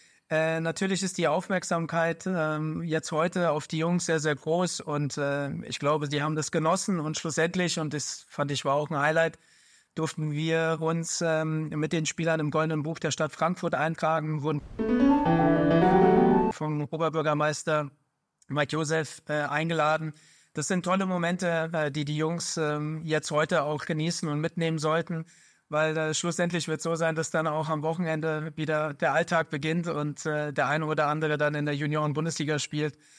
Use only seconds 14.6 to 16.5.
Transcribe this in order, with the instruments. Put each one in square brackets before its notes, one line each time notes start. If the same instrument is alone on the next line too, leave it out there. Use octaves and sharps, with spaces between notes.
[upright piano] A3
B3
C#4
[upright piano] D4 [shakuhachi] A5
[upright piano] E3 [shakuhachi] G5
[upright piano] D3 [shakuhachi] E5
[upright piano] D3 [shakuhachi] D5
[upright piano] E3 [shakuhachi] E5
[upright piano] F#3 [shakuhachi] F#5
[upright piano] G3 [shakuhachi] G5
[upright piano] A3 [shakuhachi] F#5
[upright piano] B3 [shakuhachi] G5
[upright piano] A3 [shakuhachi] A5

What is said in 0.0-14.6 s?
Äh, natürlich ist die Aufmerksamkeit äh, jetzt heute auf die Jungs sehr, sehr groß und äh, ich glaube, sie haben das genossen und schlussendlich, und das fand ich war auch ein Highlight, durften wir uns ähm, mit den Spielern im Goldenen Buch der Stadt Frankfurt eintragen, wurden